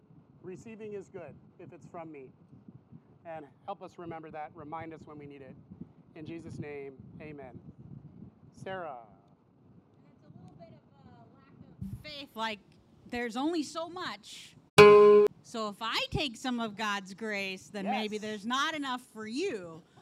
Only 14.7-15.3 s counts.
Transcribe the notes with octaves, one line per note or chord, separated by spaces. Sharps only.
G#3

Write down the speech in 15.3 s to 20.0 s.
So if I take some of God's grace, then maybe there's not enough for you,